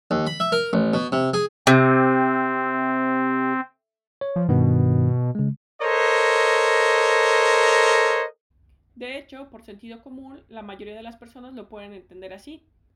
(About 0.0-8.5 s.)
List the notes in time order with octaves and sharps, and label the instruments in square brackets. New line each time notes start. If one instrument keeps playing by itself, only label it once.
[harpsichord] D#2
B5
E5
A#4
A1
B2
C3
G#4
[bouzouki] C3 [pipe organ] C4
[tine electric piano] C#5
[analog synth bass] F3
[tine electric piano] G2 D#3 B3 [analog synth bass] B2
[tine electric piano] C#3 G#3
[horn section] A4 A#4 C5 C#5 D#5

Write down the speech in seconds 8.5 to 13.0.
De hecho, por sentido común, la mayoría de las personas lo pueden entender así.